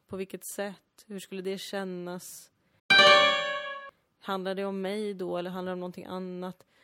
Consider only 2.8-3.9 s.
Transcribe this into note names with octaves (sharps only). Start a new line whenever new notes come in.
G5
D5
C#5